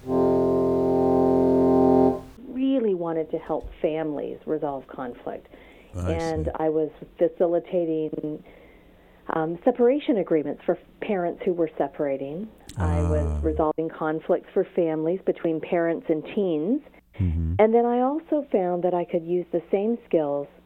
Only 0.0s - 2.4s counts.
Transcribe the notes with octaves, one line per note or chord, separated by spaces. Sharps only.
F2 C3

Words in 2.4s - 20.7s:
really wanted to help families resolve conflict. I and see. I was facilitating um, separation agreements for parents who were separating. I Ah. was resolving conflicts for families between parents and teens. Mhm. And then I also found that I could use the same skills